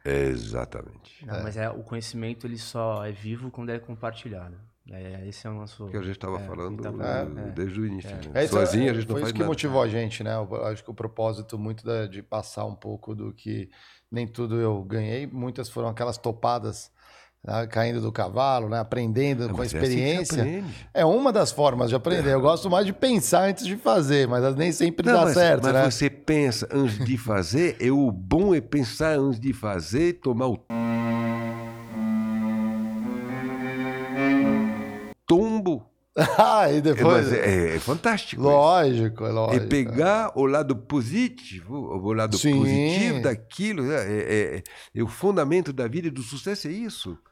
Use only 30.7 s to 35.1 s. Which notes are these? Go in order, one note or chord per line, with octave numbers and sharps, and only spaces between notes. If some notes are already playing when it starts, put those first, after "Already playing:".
Already playing: A#2
A2
B2
C3
C3
C#3
A2
G#2